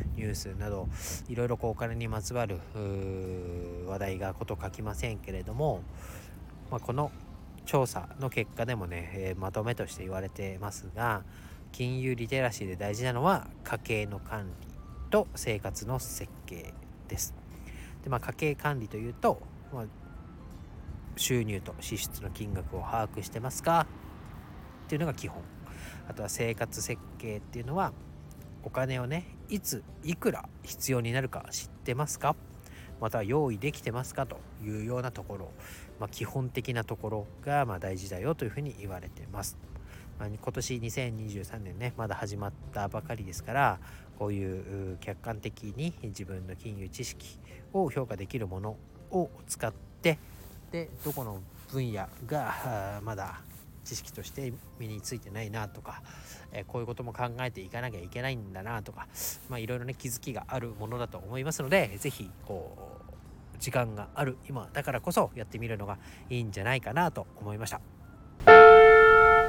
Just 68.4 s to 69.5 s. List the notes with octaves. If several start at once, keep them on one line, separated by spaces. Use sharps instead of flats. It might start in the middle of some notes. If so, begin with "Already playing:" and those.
A4 F5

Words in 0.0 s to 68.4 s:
ニュースなど、いろいろこうお金にまつわる話題がこと書きませんけれども、まあ、この調査の結果でもね、えー、まとめとして言われてますが、金融リテラシーで大事なのは家計の管理と生活の設計です。でまあ、家計管理というと、まあ、収入と支出の金額を把握してますか？っていうのが基本。あとは生活設計っていうのはお金をねいついくら必要になるか知ってますか？または用意できてますか？というようなところ、まあ、基本的なところがま大事だよというふうに言われてます。まあ、今年2023年ねまだ始まったばかりですから こういう客観的に自分の金融知識を評価できるものを使ってでどこの分野がまだ知識として身についてないなとか、えこういうことも考えていかなきゃいけないんだなとかいろいろね気づきがあるものだと思いますので是非こう時間がある今だからこそやってみるのがいいんじゃないかなと思いました。